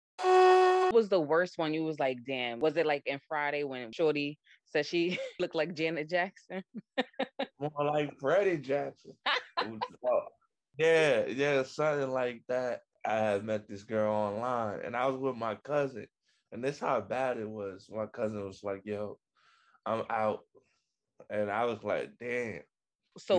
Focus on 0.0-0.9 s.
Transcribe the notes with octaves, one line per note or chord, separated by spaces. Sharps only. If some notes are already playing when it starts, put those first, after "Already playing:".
F#4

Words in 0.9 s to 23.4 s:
was the worst one? You was like, damn. Was it like in Friday when Shorty said she looked like Janet Jackson? More like Freddie Jackson. yeah, yeah, something like that. I had met this girl online and I was with my cousin. And this how bad it was. My cousin was like, yo, I'm out. And I was like, damn. So